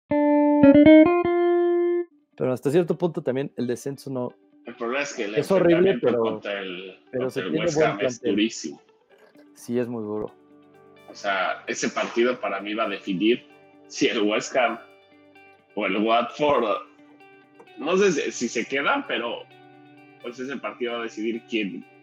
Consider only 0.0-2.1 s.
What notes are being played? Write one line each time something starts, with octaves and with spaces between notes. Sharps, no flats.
D4
C#4
D4
D#4
F4
F4